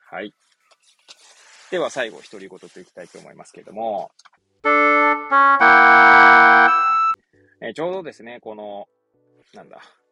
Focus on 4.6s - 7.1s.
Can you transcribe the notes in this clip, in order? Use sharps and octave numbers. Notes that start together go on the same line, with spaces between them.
D4 A4
C#4
A#3 E4 F#5 G5
E6